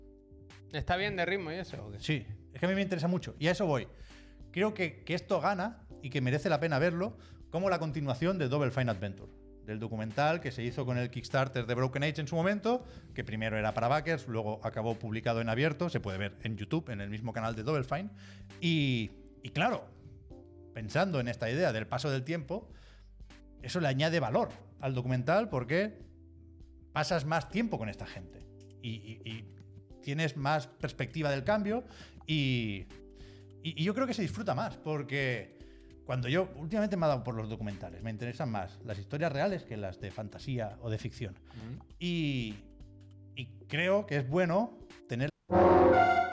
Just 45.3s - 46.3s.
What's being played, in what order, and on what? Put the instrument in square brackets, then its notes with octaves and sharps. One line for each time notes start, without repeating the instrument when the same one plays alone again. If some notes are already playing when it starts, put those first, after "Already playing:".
[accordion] F2 G#2 F3 F#3
F5 F#5